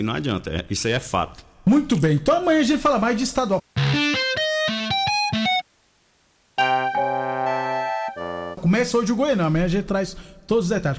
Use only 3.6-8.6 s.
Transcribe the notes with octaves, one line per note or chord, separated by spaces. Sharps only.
C#2
D4
C5
D#5
A3
G5
G#5
A3
F#5
C3 G5 F7
C3 C#5 G#5
E5 A5
F2 D5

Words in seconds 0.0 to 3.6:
E não adianta. é- isso aí é fato. Muito bem. Então amanhã a gente fala mais de estadual.